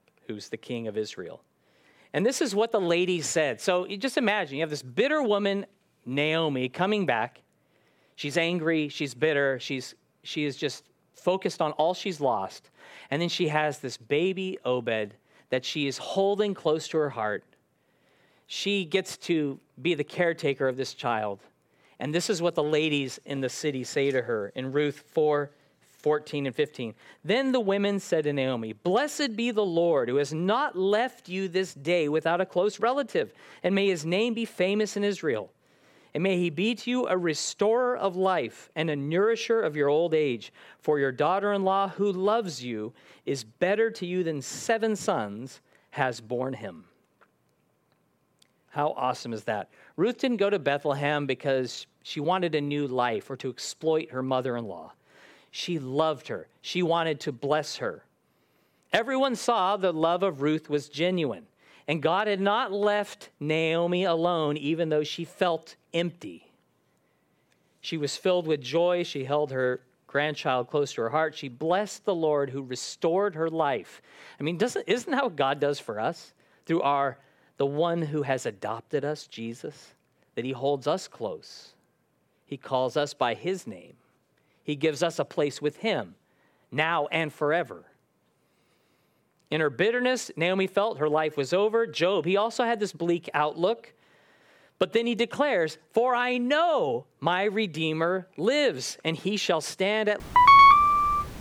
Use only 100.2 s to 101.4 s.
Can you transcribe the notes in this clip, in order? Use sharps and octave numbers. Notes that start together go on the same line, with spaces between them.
B5
C#6
C#6
D6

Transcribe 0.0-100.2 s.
who's the king of Israel. And this is what the lady said. So you just imagine you have this bitter woman, Naomi, coming back. She's angry, she's bitter, she's, she is just focused on all she's lost. And then she has this baby, Obed, that she is holding close to her heart. She gets to be the caretaker of this child. And this is what the ladies in the city say to her in Ruth 4 14 and 15. Then the women said to Naomi, Blessed be the Lord who has not left you this day without a close relative, and may his name be famous in Israel. And may he be to you a restorer of life and a nourisher of your old age. For your daughter in law, who loves you, is better to you than seven sons has borne him. How awesome is that? Ruth didn't go to Bethlehem because she wanted a new life or to exploit her mother in law. She loved her, she wanted to bless her. Everyone saw the love of Ruth was genuine, and God had not left Naomi alone, even though she felt empty. She was filled with joy. She held her grandchild close to her heart. She blessed the Lord who restored her life. I mean, doesn't, isn't that what God does for us through our the one who has adopted us, Jesus? That he holds us close. He calls us by his name. He gives us a place with Him now and forever. In her bitterness, Naomi felt her life was over. Job, he also had this bleak outlook. But then he declares, For I know my Redeemer lives, and he shall stand at